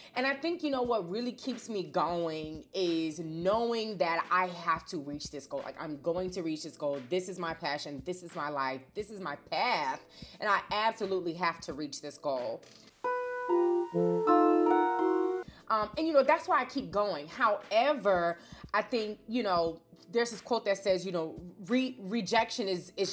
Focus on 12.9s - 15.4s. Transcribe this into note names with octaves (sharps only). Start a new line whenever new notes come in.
B4
F4 G4 A#5
F3 A4
D#4 F4 E6
A#4 F#5
E4 F#4 C6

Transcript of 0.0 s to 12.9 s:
And I think you know what really keeps me going is knowing that I have to reach this goal. Like I'm going to reach this goal. This is my passion. This is my life. This is my path. And I absolutely have to reach this goal.